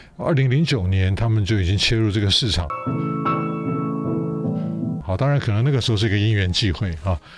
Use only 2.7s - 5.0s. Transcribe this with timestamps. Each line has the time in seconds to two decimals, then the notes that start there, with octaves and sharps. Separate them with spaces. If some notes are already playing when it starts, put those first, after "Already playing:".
Already playing: C#6 E6
2.86 C#3 E3 A3
3.25 C#3 E3 A3 C#6 E6
3.65 C#3 E3 A3
4.04 C#3 E3 A3
4.44 A2 E3 G3
4.82 A2 E3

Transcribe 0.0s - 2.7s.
二零零九年他们就已经切入这个市场。